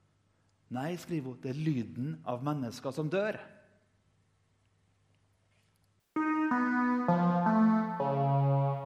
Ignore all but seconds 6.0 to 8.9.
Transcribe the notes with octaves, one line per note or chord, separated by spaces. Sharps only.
D#4
B3
F3
A3
C#3